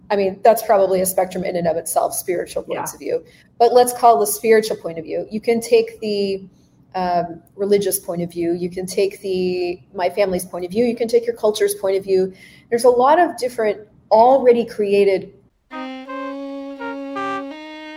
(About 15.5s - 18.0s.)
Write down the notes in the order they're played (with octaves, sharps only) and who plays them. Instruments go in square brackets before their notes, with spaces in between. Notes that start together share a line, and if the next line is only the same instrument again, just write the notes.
[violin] C4 [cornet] D#4
[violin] C#4 [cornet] C5
[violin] C#4 [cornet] A#4
[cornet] G4
[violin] D#4